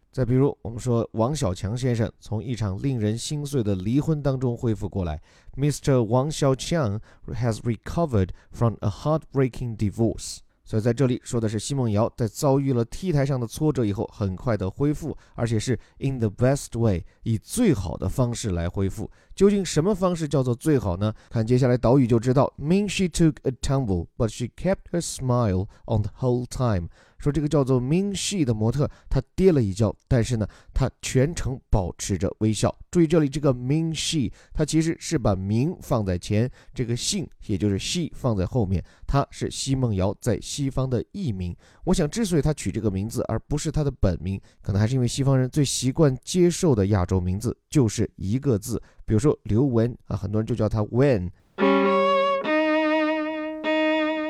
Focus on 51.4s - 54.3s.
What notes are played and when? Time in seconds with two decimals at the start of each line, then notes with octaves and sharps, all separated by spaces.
51.58 G3 C#4
51.89 C#5
52.45 D#4
53.64 D#4